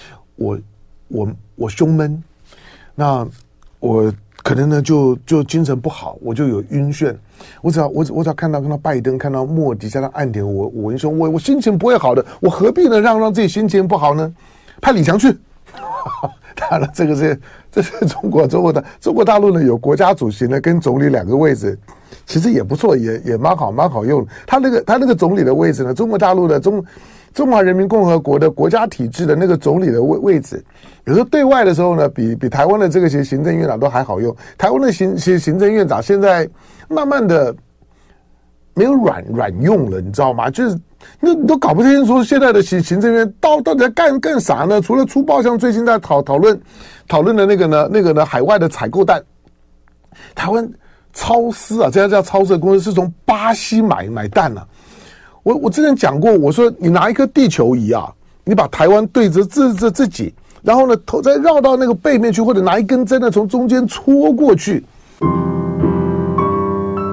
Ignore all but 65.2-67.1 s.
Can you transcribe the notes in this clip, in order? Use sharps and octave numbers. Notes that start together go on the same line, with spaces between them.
F2 C3 E3 G3 C6
F2 C3 E3 G3
G2 G3 C#6
E6